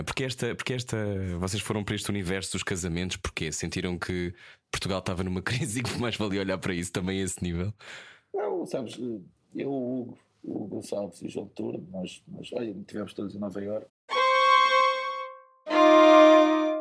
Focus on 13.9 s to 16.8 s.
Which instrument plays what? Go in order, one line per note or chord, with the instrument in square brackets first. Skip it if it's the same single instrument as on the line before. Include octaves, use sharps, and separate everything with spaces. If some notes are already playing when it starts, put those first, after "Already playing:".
[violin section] C5 C#6
[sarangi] D#4 [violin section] F4 D6